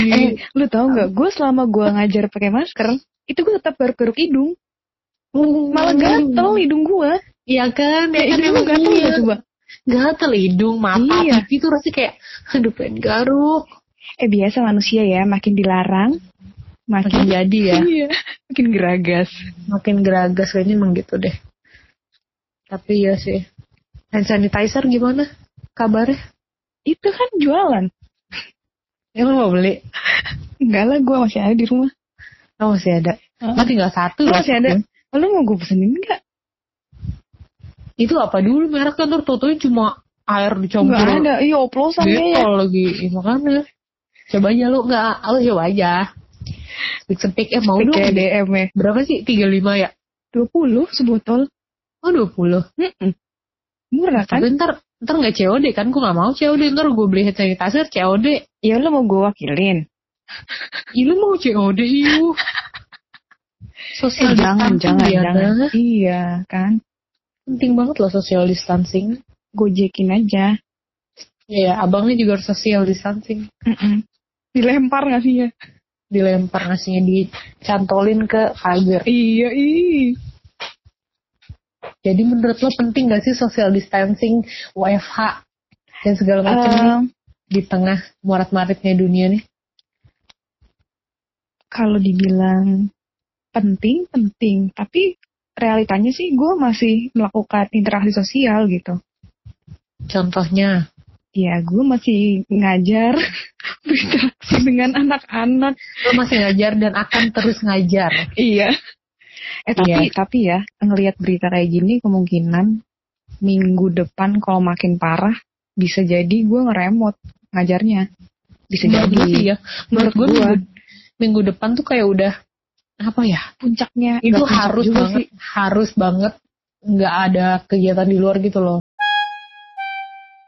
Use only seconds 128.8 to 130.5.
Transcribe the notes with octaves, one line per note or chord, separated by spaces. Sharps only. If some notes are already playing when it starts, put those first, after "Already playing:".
G#5
G5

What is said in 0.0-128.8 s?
Eh, lu tau nggak? Gue selama gue ngajar pakai masker, itu gue tetap garuk-garuk hidung. Malah gatel hidung gue. Iya kan? Ya, Ya, kan hidung gatel iya. gak coba? Gatel hidung, mata, Iya. pipi tuh rasanya kayak, aduh pengen garuk. Eh biasa manusia ya, makin dilarang, Makin makin jadi ya, Iya, makin geragas. makin geragas kayaknya emang gitu deh. Tapi ya sih. Hand sanitizer gimana? Kabarnya? Itu kan jualan. Ya lu mau beli? Enggak lah, gue masih ada di rumah. Oh masih ada. Heeh. Oh, tinggal satu lah. masih ada. Oh, Lu mau gue pesenin nggak? Itu apa dulu merek kan tuh tutunya cuma air dicampur. Enggak ada. Iya oplosan kayaknya. lagi. Ya, makanya. Coba aja lu enggak, lu coba aja. Speak sepik eh mau dong. DM ya. Berapa sih? 35 ya? 20 sebotol. Oh 20. Mm-mm. Murah kan? Tapi ntar ntar nggak COD kan? Gue nggak mau COD. Ntar gue beli hand sanitizer COD. Ya lo mau gue wakilin. Ih lu mau COD iu. Social Eh, jangan, jangan, ya, jangan. Nah. Iya kan. Penting banget loh social distancing. Gojekin aja. Iya, abangnya juga harus social distancing. Mm-mm. Dilempar gak sih ya? Dilempar nasinya dicantolin ke pagar. Iya, ih. Jadi menurut lo penting gak sih social distancing, WFH, dan segala macam nih Em, di tengah morat-maritnya dunia nih? kalau dibilang penting, penting. Tapi realitanya sih gue masih melakukan interaksi sosial gitu. Contohnya, Ya, gue masih ngajar, berinteraksi dengan anak-anak. lo masih ngajar dan akan terus ngajar. Iya. Eh tapi Iya. tapi ya ngelihat berita kayak gini kemungkinan minggu depan kalau makin parah bisa jadi gue ngeremot ngajarnya. Bisa Menurut jadi gue sih ya, menurut gue Menurut minggu, minggu depan tuh kayak udah apa ya? puncaknya Itu puncak harus juga banget, harus banget nggak ada kegiatan di luar gitu loh.